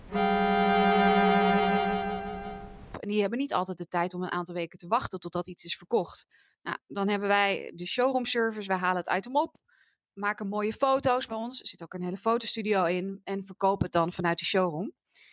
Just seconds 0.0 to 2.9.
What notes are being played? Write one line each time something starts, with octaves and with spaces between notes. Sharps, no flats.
F#3 G3 G#4 F5 G5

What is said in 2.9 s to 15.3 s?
En die hebben niet altijd de tijd om een aantal weken te wachten totdat iets is verkocht. Nou, dan hebben wij de showroom service. Wij halen het item op, maken mooie foto's bij ons. Er zit ook een hele fotostudio in en verkopen het dan vanuit de showroom.